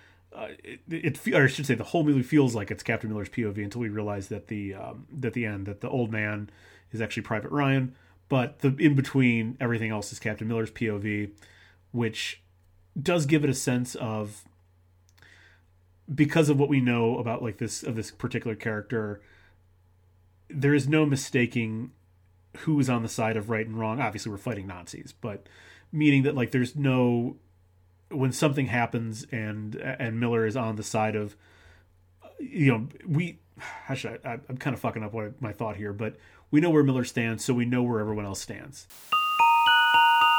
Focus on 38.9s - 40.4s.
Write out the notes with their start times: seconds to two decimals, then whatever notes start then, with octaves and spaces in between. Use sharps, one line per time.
39.12 D#6 F7
39.39 A#5 D#7
39.66 F#6 F#7
39.94 A#5 F7
40.21 D#6 F7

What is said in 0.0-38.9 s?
uh, it, it, or I should say the whole movie feels like it's Captain Miller's POV until we realize that the um, that the end that the old man is actually Private Ryan, but the in between everything else is Captain Miller's POV, which does give it a sense of because of what we know about like this of this particular character. There is no mistaking who is on the side of right and wrong. Obviously, we're fighting Nazis, but meaning that like there's no when something happens and and Miller is on the side of you know we actually I, I'm kind of fucking up what my thought here, but we know where Miller stands, so we know where everyone else stands.